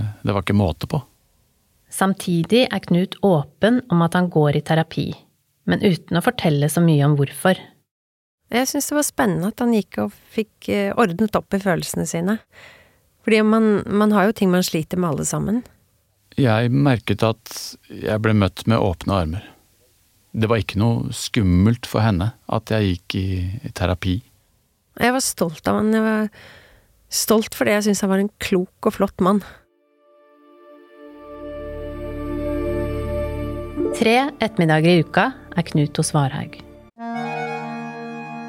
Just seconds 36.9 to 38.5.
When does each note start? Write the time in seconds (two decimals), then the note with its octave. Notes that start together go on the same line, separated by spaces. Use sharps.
36.99 A#3
37.15 D#3 F#5
37.24 G#5
37.31 A#3 F#5
37.46 D#3 G#5
37.61 A#3
37.78 D#3
37.93 A#3
38.08 D#3
38.25 A#3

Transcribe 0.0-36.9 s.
det var ikke måte på. Samtidig er Knut åpen om at han går i terapi, men uten å fortelle så mye om hvorfor. Jeg syns det var spennende at han gikk og fikk eh, ordnet opp i følelsene sine. Fordi man, man har jo ting man sliter med alle sammen. Jeg merket at jeg ble møtt med åpne armer. Det var ikke noe skummelt for henne at jeg gikk i, i terapi. Jeg var stolt av han. Jeg var stolt fordi jeg syntes han var en klok og flott mann. Tre ettermiddager i uka er Knut hos Varhaug.